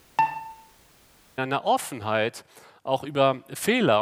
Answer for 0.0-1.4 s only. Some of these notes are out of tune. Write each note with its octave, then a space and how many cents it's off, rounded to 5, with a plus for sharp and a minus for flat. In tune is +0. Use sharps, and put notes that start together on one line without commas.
A5 +20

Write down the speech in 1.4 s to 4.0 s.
einer Offenheit auch über Fehler